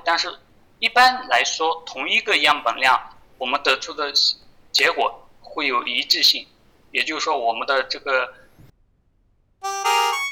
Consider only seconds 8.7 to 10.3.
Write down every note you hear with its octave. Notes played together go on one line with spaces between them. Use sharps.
G4
G4 G#4 A#4
C#6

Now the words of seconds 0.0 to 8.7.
但是一般来说，同一个样本量，我们得出的结果会有一致性。也就是说，我们的这个